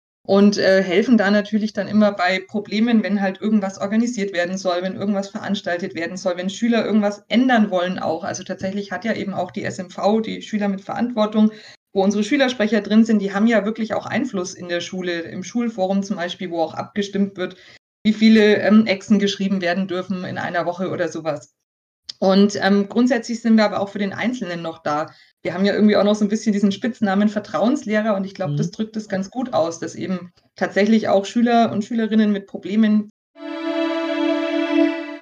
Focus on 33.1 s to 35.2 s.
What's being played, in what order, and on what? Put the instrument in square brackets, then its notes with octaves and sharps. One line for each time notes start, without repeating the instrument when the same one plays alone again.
[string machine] D4 E4 E5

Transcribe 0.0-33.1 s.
und äh, helfen da natürlich dann immer bei Problemen, wenn halt irgendwas organisiert werden soll, wenn irgendwas veranstaltet werden soll, wenn Schüler irgendwas ändern wollen auch. Also tatsächlich hat ja eben auch die SMV, die Schüler mit Verantwortung, wo unsere Schülersprecher drin sind, die haben ja wirklich auch Einfluss in der Schule, im Schulforum zum Beispiel, wo auch abgestimmt wird, wie viele ähm, Exen geschrieben werden dürfen in einer Woche oder sowas. Und ähm, grundsätzlich sind wir aber auch für den Einzelnen noch da. Wir haben ja irgendwie auch noch so ein bisschen diesen Spitznamen Vertrauenslehrer und ich glaube, mhm. das drückt es ganz gut aus, dass eben tatsächlich auch Schüler und Schülerinnen mit Problemen